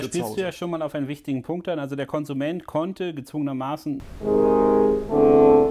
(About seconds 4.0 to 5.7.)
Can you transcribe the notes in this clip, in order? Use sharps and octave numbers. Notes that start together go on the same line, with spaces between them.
C3 D#3 G#3
E2 D3 A3 C4 A4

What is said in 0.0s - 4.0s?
spielst du ja schon mal auf einen wichtigen Punkt an. Also der Konsument konnte gezwungenermaßen